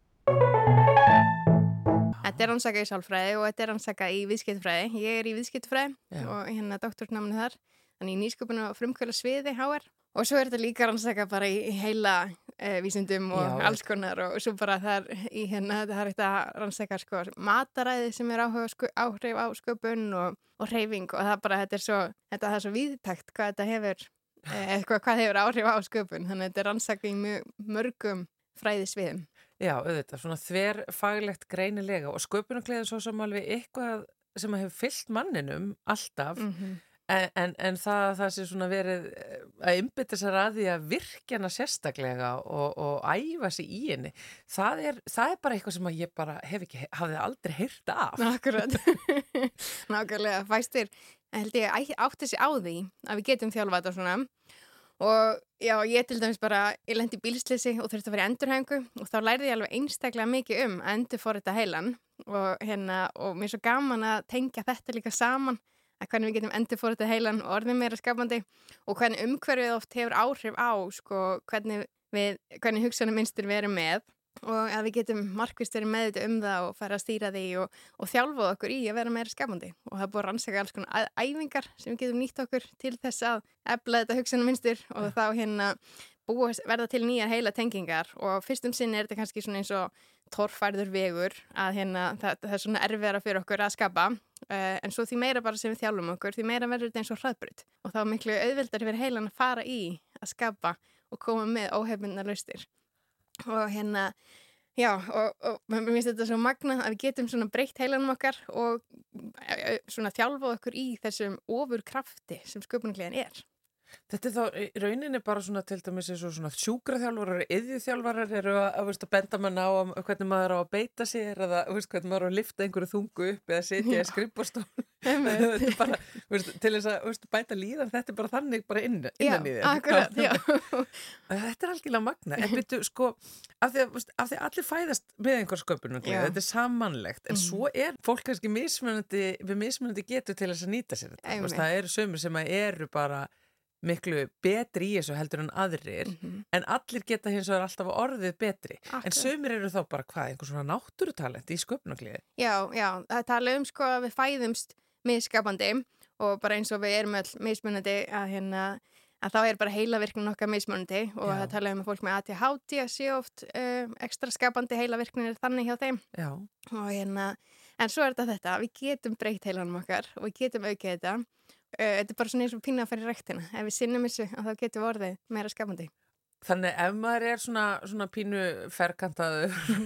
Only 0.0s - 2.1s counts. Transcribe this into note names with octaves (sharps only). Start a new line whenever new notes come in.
B2 C#5
B4
A4
B2 G#4
A4
C#5
G#5
A2 E3 A5
A2 E3
A2 E3